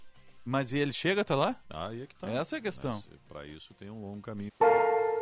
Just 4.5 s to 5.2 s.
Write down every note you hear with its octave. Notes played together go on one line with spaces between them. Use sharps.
A4 A#4 F5 A5 A#5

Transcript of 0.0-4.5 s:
Mas e ele chega até lá? Aí é que tá. Essa é a questão. Para isso tem um longo caminho.